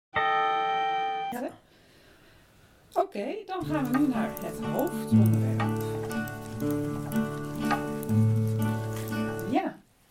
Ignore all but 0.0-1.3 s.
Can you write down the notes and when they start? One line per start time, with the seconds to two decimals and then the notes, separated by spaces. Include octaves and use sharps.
0.16 A4 D#5 G5